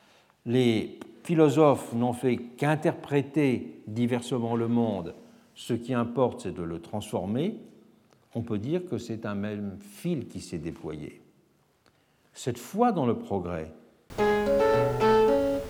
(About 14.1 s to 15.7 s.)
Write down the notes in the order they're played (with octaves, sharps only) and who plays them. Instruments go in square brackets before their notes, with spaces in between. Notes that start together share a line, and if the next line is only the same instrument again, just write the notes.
[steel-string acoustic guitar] G#3 [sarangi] G#4
[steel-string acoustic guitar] C#4
[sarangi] A4
[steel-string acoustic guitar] B2
[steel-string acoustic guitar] A3 [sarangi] A4
[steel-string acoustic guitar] C#4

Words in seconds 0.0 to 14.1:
les philosophes n'ont fait qu'interpréter diversement le monde, ce qui importe c'est de le transformer, on peut dire que c'est un même fil qui s'est déployé. Cette foi dans le progrès